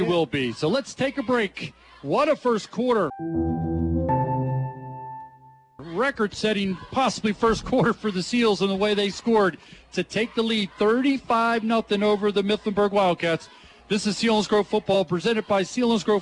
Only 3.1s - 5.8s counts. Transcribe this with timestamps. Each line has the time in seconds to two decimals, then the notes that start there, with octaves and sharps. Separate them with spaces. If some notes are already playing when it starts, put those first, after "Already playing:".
Already playing: G5
3.19 E3
3.34 E2
3.49 E2
3.64 E2
3.78 E2
3.94 C4
4.08 C3 A5
4.24 C3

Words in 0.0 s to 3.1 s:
will be. So let's take a break. What a first quarter,